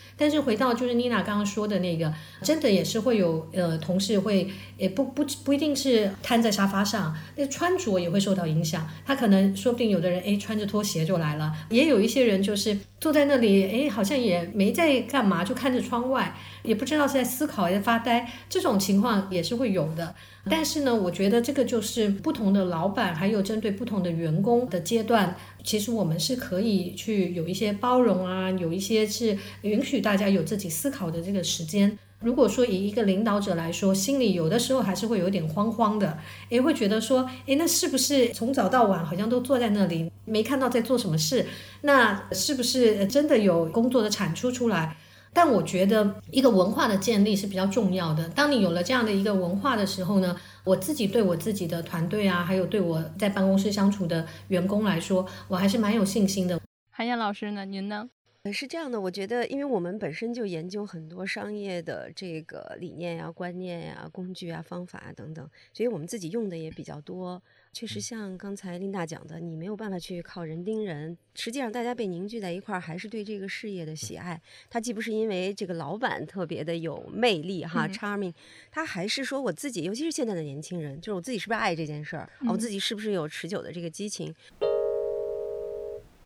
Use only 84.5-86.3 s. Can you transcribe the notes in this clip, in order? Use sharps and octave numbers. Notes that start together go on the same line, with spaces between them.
G#4 A#4 C#5 D#5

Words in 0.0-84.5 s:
但是回到就是妮娜刚刚说的那个，真的也是会有呃同事会，也不不不一定是瘫在沙发上，那穿着也会受到影响。他可能说不定有的人诶穿着拖鞋就来了，也有一些人就是坐在那里哎好像也没在干嘛，就看着窗外。也不知道是在思考还是发呆，这种情况也是会有的。但是呢，我觉得这个就是不同的老板，还有针对不同的员工的阶段，其实我们是可以去有一些包容啊，有一些是允许大家有自己思考的这个时间。如果说以一个领导者来说，心里有的时候还是会有点慌慌的，也会觉得说，诶，那是不是从早到晚好像都坐在那里，没看到在做什么事？那是不是真的有工作的产出出来？但我觉得一个文化的建立是比较重要的。当你有了这样的一个文化的时候呢，我自己对我自己的团队啊，还有对我在办公室相处的员工来说，我还是蛮有信心的。韩燕老师呢？您呢？呃是这样的，我觉得，因为我们本身就研究很多商业的这个理念呀、观念呀、工具啊、方法等等，所以我们自己用的也比较多。确实，像刚才琳达讲的，你没有办法去靠人盯人。实际上，大家被凝聚在一块儿，还是对这个事业的喜爱。他既不是因为这个老板特别的有魅力哈，charming，他还是说我自己，尤其是现在的年轻人，就是我自己是不是爱这件事儿，我自己是不是有持久的这个激情。